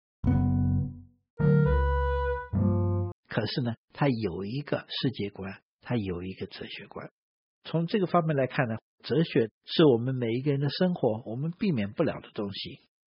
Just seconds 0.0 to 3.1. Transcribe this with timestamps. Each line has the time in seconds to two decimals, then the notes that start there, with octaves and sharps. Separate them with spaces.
0.24 F#1 B3
1.40 D3 F#3 A3 A#4
1.66 C#2 B4
2.53 G2 F3 G3 A#3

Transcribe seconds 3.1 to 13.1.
可是呢，他有一个世界观，他有一个哲学观。从这个方面来看呢，哲学是我们每一个人的生活，我们避免不了的东西。